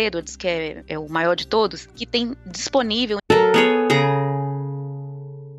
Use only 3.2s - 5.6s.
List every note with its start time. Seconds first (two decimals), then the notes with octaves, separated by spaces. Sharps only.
3.30 F#3 A4 A#4
3.54 B3 G#4 C#5
3.90 C#3 G#4 A#5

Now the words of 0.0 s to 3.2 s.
Edwards, que é, é o maior de todos, que tem disponível